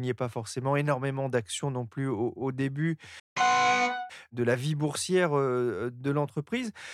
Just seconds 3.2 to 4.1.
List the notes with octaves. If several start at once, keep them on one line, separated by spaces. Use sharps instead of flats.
B3 F#5 C6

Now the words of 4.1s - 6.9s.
de la vie boursière euh, de l'entreprise.